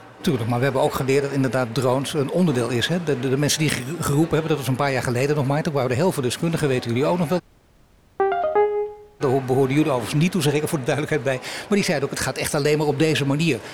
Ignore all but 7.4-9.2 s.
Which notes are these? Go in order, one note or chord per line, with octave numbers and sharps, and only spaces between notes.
G4
F5
D#5
G#4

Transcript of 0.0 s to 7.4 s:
Tuurlijk, maar we hebben ook geleerd dat inderdaad drones een onderdeel is. Hè? De, de, de, mensen die geroepen hebben, dat was een paar jaar geleden nog maar. Toen waren er heel veel deskundigen, weten jullie ook nog wel.